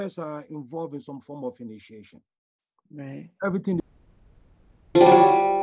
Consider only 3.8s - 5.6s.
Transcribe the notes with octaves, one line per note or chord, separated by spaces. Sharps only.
F3
G3
F#3
G3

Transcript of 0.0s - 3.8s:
us are involved in some form of initiation. Right. Everything